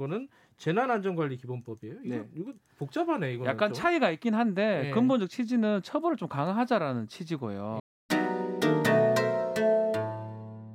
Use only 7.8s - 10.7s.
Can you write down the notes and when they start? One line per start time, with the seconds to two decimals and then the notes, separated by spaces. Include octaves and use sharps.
8.10 F#3 G3 B3 D#4
8.62 D#3 A#3 D4 A#4
8.85 B2 F#3 A3 D#5 A5
9.16 A#4 C5 E5
9.56 A3
9.94 A2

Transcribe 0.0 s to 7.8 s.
거는 재난안전관리기본법이에요. 이거, 네. 이거 복잡하네 이거. 약간 차이가 있긴 한데 예. 근본적 취지는 처벌을 좀 강화하자라는 취지고요.